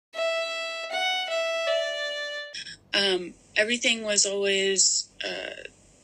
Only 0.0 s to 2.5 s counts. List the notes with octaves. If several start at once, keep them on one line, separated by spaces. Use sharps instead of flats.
E5
F#5
E5
D5